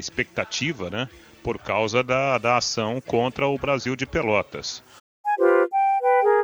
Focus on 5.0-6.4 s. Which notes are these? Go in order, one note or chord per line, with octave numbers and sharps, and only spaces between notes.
G#5
F4 G4 B4 C5
G5
B4 G5
G#4 A#4